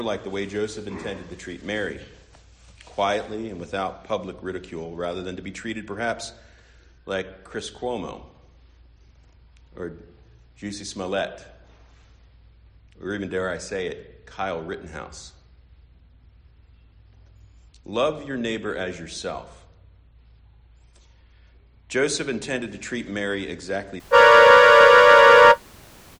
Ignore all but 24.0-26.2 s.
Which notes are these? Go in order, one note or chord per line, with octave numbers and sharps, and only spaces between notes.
A#4 B4 C#5 D5 A#5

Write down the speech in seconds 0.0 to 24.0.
like the way Joseph intended to treat Mary, quietly and without public ridicule, rather than to be treated perhaps like Chris Cuomo or Jussie Smollett, or even, dare I say it, Kyle Rittenhouse. Love your neighbor as yourself. Joseph intended to treat Mary exactly